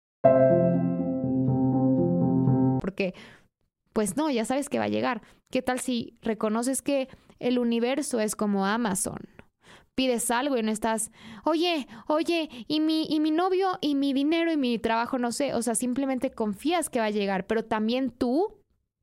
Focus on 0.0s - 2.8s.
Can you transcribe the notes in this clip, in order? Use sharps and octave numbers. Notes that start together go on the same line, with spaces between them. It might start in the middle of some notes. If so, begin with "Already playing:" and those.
C3 C5 E5
F3
C4
C4
C3
C3
C4
F3
C3
C3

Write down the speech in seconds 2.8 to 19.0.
porque pues no, ya sabes que va a llegar. ¿Qué tal si reconoces que el universo es como Amazon? Pides algo y no estás, oye, oye, y mi, y mi novio, y mi dinero, y mi trabajo, no sé. O sea, simplemente confías que va a llegar, pero también tú